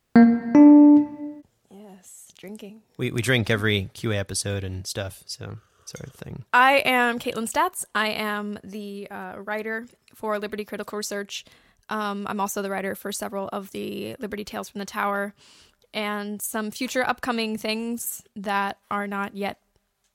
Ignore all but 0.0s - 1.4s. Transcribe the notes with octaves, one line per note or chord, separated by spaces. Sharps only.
A#3
D4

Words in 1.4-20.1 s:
Yes, drinking. We, we drink every QA episode and stuff, so sort of thing. I am Caitlin Stats. I am the uh, writer for Liberty Critical Research. Um, I'm also the writer for several of the Liberty Tales from the Tower and some future upcoming things that are not yet